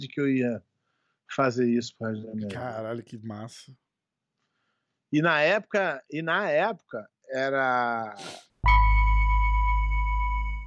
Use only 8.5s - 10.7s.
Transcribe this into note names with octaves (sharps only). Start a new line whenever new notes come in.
G#1 B5 C#7